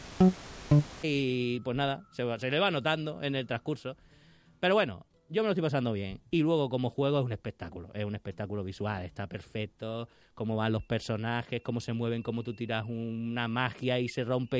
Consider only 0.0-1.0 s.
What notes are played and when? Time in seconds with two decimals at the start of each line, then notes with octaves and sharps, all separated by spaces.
0.20 F#3
0.71 D3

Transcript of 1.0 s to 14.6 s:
y pues nada, se, se le va notando en el transcurso. Pero bueno, yo me lo estoy pasando bien. Y luego, como juego, es un espectáculo. Es un espectáculo visual. Está perfecto. Cómo van los personajes, cómo se mueven, cómo tú tiras una magia y se rompe